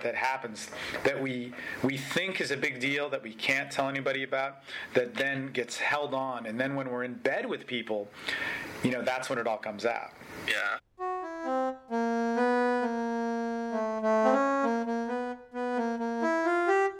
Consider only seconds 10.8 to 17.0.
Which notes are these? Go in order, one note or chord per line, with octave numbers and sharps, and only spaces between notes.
F#4
E4
C4
A#3
B3
A#3
A3
A3
C4
C#4
A#3
A#3
B3
B3
A#3
A#3
E4
F4
G4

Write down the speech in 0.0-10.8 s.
that happens that we we think is a big deal that we can't tell anybody about that then gets held on and then when we're in bed with people you know that's when it all comes out Yeah.